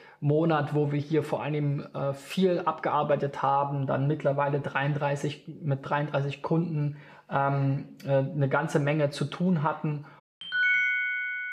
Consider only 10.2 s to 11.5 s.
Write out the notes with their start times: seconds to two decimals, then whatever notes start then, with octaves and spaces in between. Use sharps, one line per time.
10.41 G7
10.52 F#6
10.63 C#7
10.74 C7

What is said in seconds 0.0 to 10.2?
Monat, wo wir hier vor allem äh, viel abgearbeitet haben, dann mittlerweile 33 mit 33 Kunden ähm, äh, eine ganze Menge zu tun hatten.